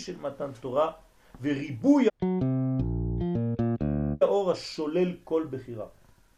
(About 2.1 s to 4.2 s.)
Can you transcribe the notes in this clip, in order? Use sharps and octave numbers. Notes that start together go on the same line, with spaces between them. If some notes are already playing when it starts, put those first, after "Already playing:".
F#3
C3
A#1
F3
A#2
A#2
D2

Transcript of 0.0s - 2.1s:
של מתן תורה וריבוי